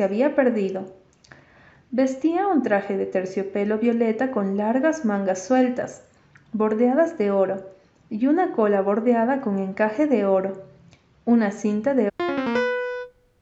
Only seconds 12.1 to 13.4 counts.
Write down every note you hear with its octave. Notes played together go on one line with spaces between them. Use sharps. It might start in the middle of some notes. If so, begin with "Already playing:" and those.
F4
C#4
C4
A#3
B4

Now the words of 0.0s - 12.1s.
había perdido, Vestía un traje de terciopelo violeta con largas mangas sueltas, bordeadas de oro, y una cola bordeada con encaje de oro. Una cinta de